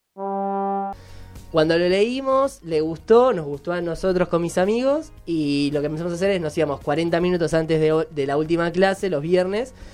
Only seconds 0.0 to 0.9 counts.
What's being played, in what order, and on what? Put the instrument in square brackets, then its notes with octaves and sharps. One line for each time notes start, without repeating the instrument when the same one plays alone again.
[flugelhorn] G3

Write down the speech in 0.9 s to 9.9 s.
Cuando lo leímos, le gustó, nos gustó a nosotros con mis amigos y lo que empezamos a hacer es nos íbamos 40 minutos antes de, de la última clase, los viernes,